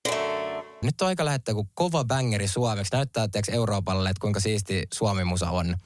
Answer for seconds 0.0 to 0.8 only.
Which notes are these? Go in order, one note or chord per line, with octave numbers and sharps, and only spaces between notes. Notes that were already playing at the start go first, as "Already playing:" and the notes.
F#2 D3 A3